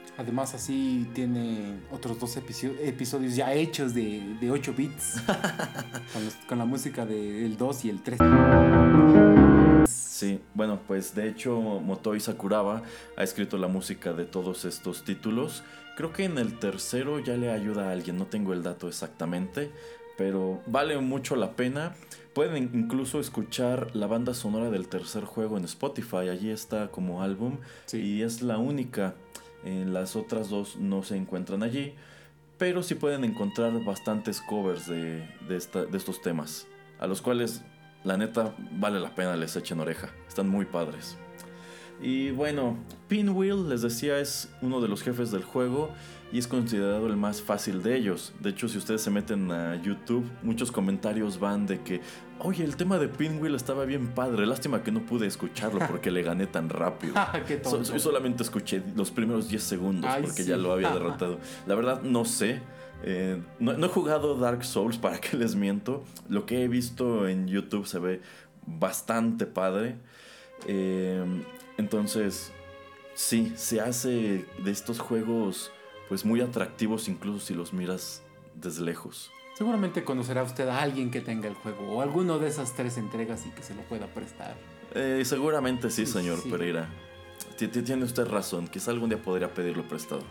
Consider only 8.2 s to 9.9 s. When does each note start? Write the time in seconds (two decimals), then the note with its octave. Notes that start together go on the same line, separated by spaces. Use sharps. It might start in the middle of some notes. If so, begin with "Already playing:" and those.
Already playing: E2 E6
8.31 C3
8.52 E2
8.73 E2
8.94 D#3
9.15 G#3
9.36 C#2
9.57 D#3